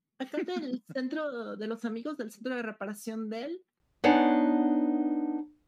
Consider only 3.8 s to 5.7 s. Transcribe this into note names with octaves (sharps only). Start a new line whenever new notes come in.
B3 D4 D#4 C#5 F#5 G#5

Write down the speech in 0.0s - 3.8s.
Acá del centro de los amigos del centro de reparación de él,